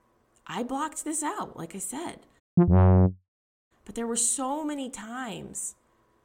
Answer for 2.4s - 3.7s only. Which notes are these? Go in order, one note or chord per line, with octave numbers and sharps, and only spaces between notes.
F3
F2
F#2